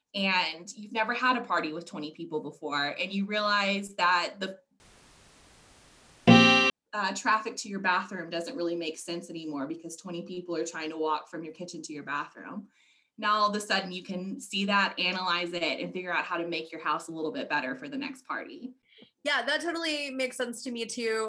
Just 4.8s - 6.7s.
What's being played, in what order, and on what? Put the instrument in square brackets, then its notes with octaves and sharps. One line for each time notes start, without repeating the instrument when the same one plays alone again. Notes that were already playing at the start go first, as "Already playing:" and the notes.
[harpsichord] A#1 [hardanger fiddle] C4 G4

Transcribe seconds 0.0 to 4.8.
and you've never had a party with 20 people before, and you realize that the